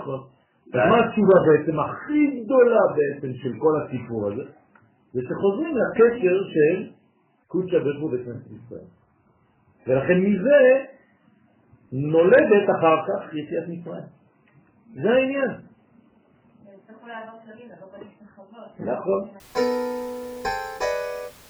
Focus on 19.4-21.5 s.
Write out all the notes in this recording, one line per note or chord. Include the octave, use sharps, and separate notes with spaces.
B3 D#4 A4 A#4
G#4 A4 C5 G5
G#4 B4 D5 D#5 F#5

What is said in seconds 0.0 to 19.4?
נכון. אז מה התשובה בעצם הכי גדולה בעצם של כל הסיפור הזה? זה שחוזרים לקשר של קודשא ברכו בכנסת ישראל. ולכן מזה נולדת אחר כך יציאת מצרים. זה העניין. נכון,